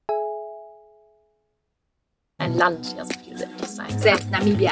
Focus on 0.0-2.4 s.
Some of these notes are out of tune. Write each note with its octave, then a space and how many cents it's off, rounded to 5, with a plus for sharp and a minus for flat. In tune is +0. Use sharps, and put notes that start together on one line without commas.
G#4 +35 E5 +0 G#5 -10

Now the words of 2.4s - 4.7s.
ein Land ja so vielseitig sein kann. Selbst Namibia